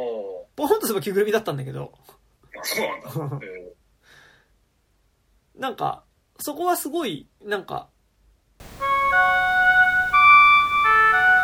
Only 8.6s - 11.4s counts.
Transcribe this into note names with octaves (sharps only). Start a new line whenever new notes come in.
C#5
F#5
D6
A4
F#5